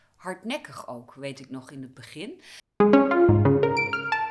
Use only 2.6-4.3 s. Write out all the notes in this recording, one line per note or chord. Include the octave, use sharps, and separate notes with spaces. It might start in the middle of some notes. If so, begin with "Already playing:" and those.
G#3
C#4
F4
G#2
C#3
A#4
D7
F6
A5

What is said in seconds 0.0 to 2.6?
hardnekkig ook, weet ik nog in het begin.